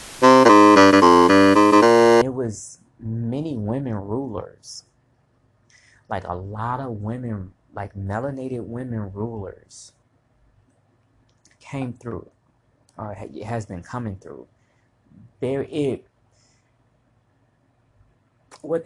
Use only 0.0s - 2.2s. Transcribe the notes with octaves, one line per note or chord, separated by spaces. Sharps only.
C3
A#2
G#2
G2
G2
F2
G2
G#2
G#2
A#2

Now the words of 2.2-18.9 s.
it was many women rulers like a lot of women, like melanated women rulers came through or it has been coming through. There it what